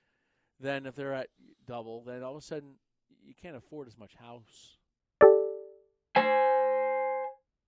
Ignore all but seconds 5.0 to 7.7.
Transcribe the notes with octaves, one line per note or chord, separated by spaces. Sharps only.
G4 A4 D5
C5 G#5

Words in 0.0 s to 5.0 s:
Then if they're at double, then all of a sudden you can't afford as much house.